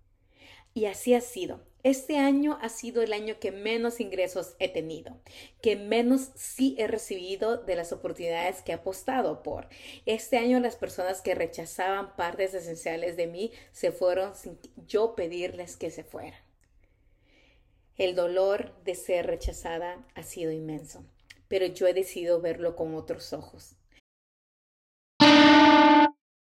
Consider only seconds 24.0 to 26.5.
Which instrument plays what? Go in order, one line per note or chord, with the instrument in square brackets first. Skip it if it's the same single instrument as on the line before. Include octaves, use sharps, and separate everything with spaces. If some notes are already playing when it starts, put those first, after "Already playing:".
[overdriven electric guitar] D4 D#4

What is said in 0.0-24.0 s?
Y así ha sido. Este año ha sido el año que menos ingresos he tenido, que menos sí he recibido de las oportunidades que he apostado por. Este año las personas que rechazaban partes esenciales de mí se fueron sin yo pedirles que se fueran. El dolor de ser rechazada ha sido inmenso, pero yo he decidido verlo con otros ojos.